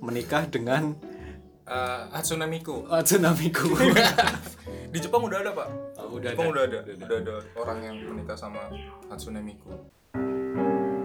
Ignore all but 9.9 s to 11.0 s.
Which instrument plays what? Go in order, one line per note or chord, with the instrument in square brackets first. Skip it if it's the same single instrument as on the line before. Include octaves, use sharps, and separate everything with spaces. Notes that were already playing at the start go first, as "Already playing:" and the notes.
[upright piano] C2
C3 G3 A#3 C#4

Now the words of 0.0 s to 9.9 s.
Menikah dengan Eh, Hatsune Miku Hatsune Miku di Jepang udah ada pak? Oh, udah Jepang ada. udah ada? Udah ada. Orang yang menikah sama Hatsune Miku